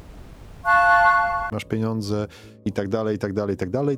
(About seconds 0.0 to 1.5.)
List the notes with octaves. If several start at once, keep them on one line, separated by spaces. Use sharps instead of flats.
F5 A5 C#6 F#6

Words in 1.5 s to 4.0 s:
masz pieniądze i tak dalej, i tak dalej, i tak dalej,